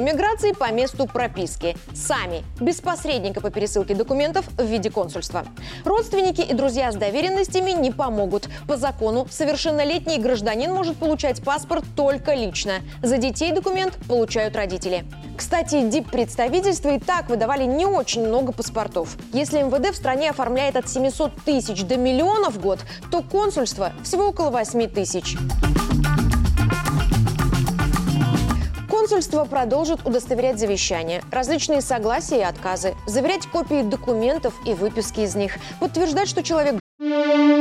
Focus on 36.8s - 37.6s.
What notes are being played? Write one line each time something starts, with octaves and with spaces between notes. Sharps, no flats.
D4